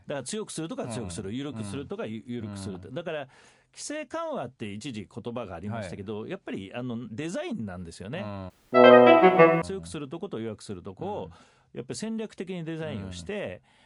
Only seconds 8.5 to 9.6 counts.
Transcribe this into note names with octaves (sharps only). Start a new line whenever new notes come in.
B2 E5
C5
D#5
E4
F#3
E3